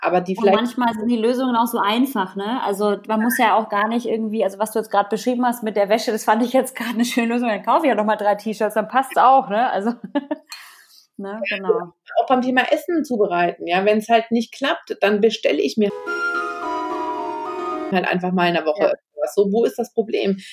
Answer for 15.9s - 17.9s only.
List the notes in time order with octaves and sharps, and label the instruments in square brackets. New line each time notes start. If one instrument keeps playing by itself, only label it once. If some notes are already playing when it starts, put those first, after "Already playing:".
Already playing: [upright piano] G#4 B4
[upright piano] F4 G#4 [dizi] F6
[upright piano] F4 [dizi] D#6
[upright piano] D#4 F#4 [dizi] B5
[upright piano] F4 G#4 [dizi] D6
[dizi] B5
[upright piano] F4 [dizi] A#5
[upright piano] F#4 [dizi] D#6
[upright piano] F4
D#4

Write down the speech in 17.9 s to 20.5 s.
halt einfach mal in der Woche ja. etwas. So, wo ist das Problem?